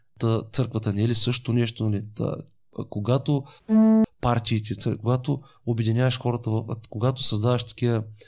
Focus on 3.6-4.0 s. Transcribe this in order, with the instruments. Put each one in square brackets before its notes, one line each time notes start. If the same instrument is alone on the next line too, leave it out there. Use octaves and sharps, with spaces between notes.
[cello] A3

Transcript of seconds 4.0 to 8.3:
партиите, когато обединяваш хората, когато създаваш такива,